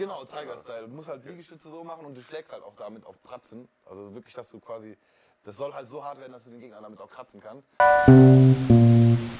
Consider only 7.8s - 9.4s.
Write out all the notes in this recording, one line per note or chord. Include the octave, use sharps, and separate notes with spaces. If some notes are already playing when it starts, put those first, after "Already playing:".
Already playing: D5 F#5 B5
C3
A#2